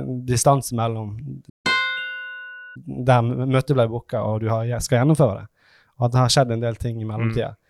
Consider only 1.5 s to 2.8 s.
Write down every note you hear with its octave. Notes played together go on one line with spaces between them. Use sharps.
C5 F#6
F7